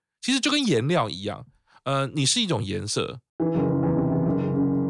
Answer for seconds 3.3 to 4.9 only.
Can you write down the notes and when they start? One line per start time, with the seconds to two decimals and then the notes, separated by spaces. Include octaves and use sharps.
3.40 E3
3.55 F#1
3.69 F#1
3.83 E2
3.97 C3
4.11 E2
4.26 F#1
4.41 C#3
4.54 C#3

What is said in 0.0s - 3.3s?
其实就跟颜料一样，呃，你是一种颜色。